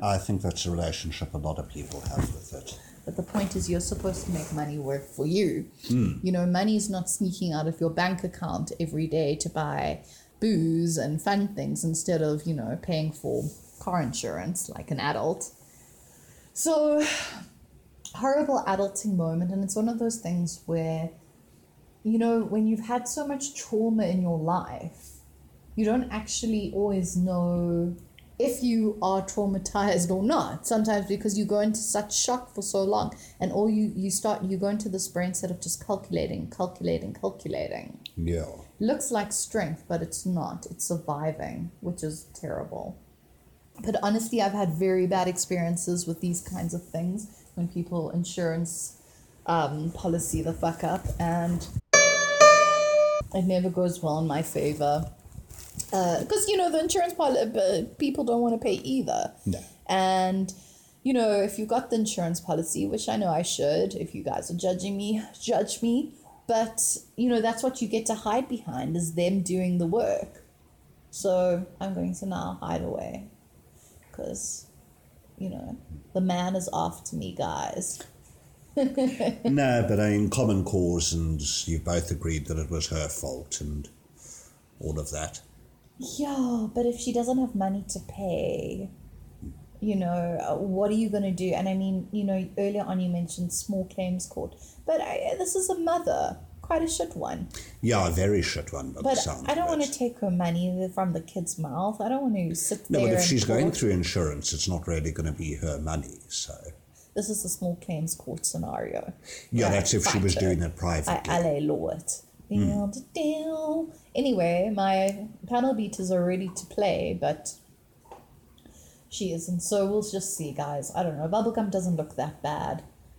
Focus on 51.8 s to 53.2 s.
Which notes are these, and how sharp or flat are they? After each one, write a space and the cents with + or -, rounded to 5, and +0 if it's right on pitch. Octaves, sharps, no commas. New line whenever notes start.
D5 -30
D5 +35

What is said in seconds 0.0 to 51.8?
I think that's a relationship a lot of people have with it. But the point is, you're supposed to make money work for you. Hmm. You know, money is not sneaking out of your bank account every day to buy booze and fun things instead of, you know, paying for car insurance like an adult. So, horrible adulting moment. And it's one of those things where, you know, when you've had so much trauma in your life, you don't actually always know if you are traumatized or not. Sometimes because you go into such shock for so long and all you you start you go into this brain set of just calculating calculating calculating. Yeah. looks like strength but it's not. It's surviving which is terrible. But honestly i've had very bad experiences with these kinds of things when people insurance um, policy the fuck up and